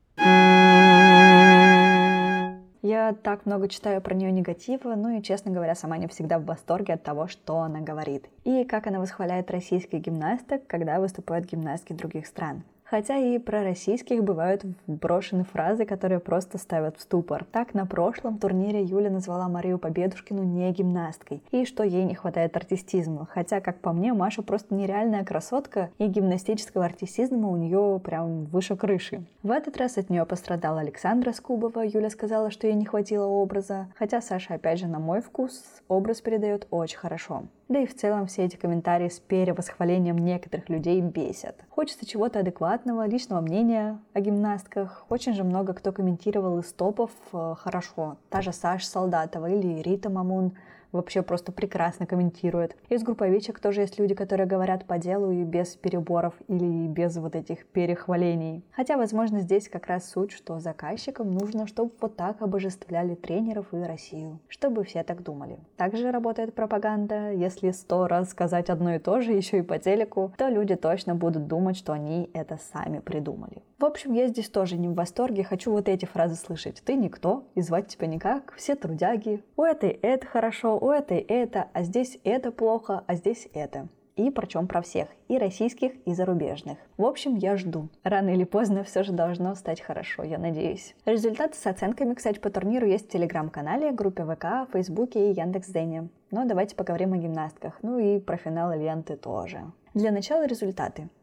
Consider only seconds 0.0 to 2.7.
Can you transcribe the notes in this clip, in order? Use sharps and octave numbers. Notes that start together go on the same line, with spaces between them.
F#3 G#5